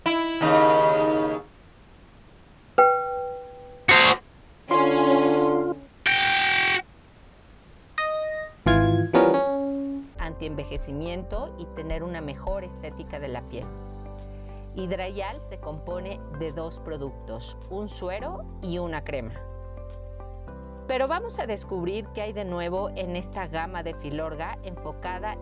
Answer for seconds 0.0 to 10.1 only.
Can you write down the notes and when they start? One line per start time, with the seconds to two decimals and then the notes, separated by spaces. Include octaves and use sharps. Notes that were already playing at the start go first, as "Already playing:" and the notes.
0.06 E4
0.41 D#2 C#3 D#4
2.78 B4 G5
3.89 F#4 C5
4.71 D3 C#4 F4 C6
6.07 F#4 G5
7.98 D#5 A#6
8.66 G#1 E3 F4 G#6
9.13 E3 F3 G3 B3 C#4 A#4
9.34 C#4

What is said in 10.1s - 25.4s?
anti-envejecimiento y tener una mejor estética de la piel. Hidrayal se compone de dos productos, un suero y una crema. Pero vamos a descubrir qué hay de nuevo en esta gama de Filorga enfocada